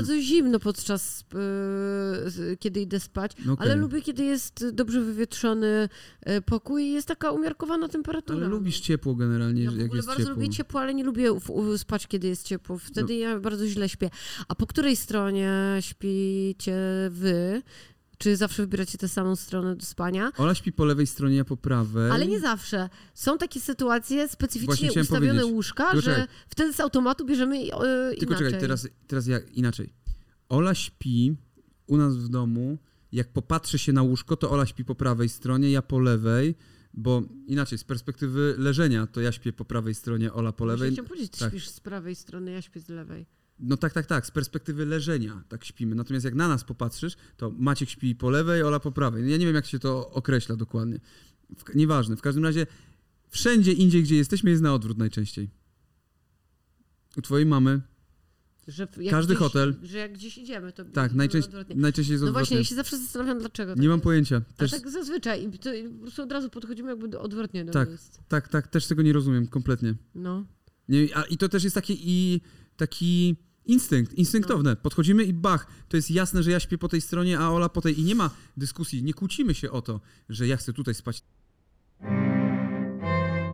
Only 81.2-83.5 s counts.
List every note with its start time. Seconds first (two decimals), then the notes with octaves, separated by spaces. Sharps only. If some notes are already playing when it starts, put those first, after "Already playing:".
82.04 G#2 C3 G3 C4
83.00 F#2 E3 C5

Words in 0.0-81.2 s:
bardzo zimno podczas, yy, kiedy idę spać, No okej. ale lubię, kiedy jest dobrze wywietrzony yy, pokój i jest taka umiarkowana temperatura. Ale lubisz ciepło generalnie, Ja w jak jest bardzo ciepło. lubię ciepło, ale nie lubię w, u, spać, kiedy jest ciepło. Wtedy No. ja bardzo źle śpię. A po której stronie śpicie wy? Czy zawsze wybieracie tę samą stronę do spania? Ola śpi po lewej stronie, ja po prawej. Ale nie zawsze. Są takie sytuacje specyficznie ustawione powiedzieć. łóżka, Tylko że czekaj. wtedy z automatu bierzemy yy, Tylko inaczej. czekaj, teraz, teraz ja inaczej. Ola śpi u nas w domu. Jak popatrzy się na łóżko, to Ola śpi po prawej stronie, ja po lewej, bo inaczej, z perspektywy leżenia, to ja śpię po prawej stronie, Ola po lewej. Chciałam powiedzieć, ty tak. śpisz z prawej strony, ja śpię z lewej. No tak, tak, tak, z perspektywy leżenia tak śpimy. Natomiast jak na nas popatrzysz, to Maciek śpi po lewej, Ola po prawej. No Ja nie wiem, jak się to określa dokładnie. W, nieważne, w każdym razie wszędzie indziej, gdzie jesteśmy, jest na odwrót najczęściej. U twojej mamy, Każdy gdzieś, hotel. Że jak gdzieś idziemy, to tak, najczęściej, odwrotnie. najczęściej jest No odwrotnie. właśnie, ja się zawsze zastanawiam, dlaczego tak Nie mam jest. pojęcia. A Też, tak zazwyczaj. I to, i po prostu od razu podchodzimy jakby do, odwrotnie do Tak. miejsc. Tak, tak, też tego nie rozumiem kompletnie. No. Nie, a, I to też jest taki, i, taki instynkt, instynktowne. No. Podchodzimy i bach, to jest jasne, że ja śpię po tej stronie, a Ola po tej. I nie ma dyskusji, nie kłócimy się o to, że ja chcę tutaj spać i